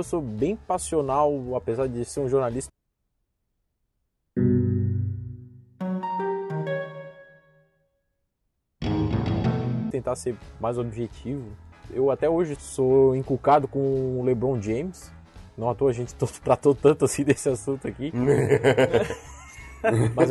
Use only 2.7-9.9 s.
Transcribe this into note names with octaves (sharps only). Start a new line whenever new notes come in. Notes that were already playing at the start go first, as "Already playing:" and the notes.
C2 G2 B2
F#3
A#5
G4
D#3
C#5
A1 D#2 G#2
C2 A2
G1 E2
B2 E3 A3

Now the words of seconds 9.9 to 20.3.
tentar ser mais objetivo. Eu até hoje sou inculcado com o LeBron James. Não à toa a gente tratou tanto assim desse assunto aqui. Mas